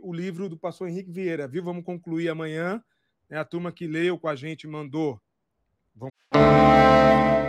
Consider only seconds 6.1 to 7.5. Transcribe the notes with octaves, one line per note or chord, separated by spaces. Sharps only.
C#2 D3 A3 C4 D#4 E5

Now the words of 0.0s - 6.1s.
o livro do pastor Henrique Vieira, viu? Vamos concluir amanhã. É a turma que leu com a gente mandou. Vão